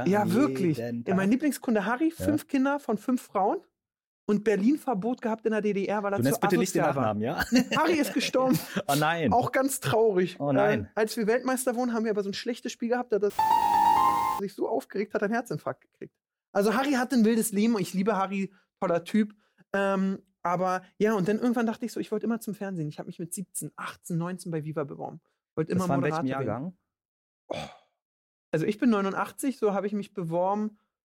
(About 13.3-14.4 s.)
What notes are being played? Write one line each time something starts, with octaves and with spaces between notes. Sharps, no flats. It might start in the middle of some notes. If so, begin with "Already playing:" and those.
A5
A#5
G#5
A5
A#5
C6
C6